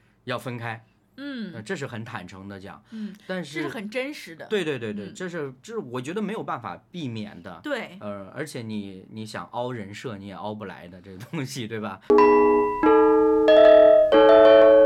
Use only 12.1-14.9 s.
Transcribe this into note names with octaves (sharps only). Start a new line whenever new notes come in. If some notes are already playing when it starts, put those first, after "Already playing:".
Already playing: B3 D#4 G#4
B5
D#4 A4
D#5
E5
D#5
D#4 A4 C#5
E5
C#5
C#5